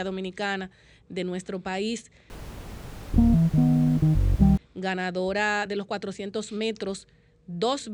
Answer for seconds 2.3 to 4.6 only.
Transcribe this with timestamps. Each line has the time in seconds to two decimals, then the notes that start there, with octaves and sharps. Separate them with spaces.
3.13 D1 A#3
3.33 E3
3.53 D#3 B3
4.02 D#3
4.15 F#1
4.39 C2 D#3 G3